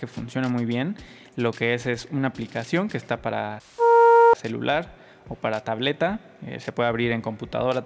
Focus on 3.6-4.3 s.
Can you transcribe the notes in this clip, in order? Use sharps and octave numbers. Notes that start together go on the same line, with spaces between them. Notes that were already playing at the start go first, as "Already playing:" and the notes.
A#4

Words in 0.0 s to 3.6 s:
que funciona muy bien. Lo que es es una aplicación que está para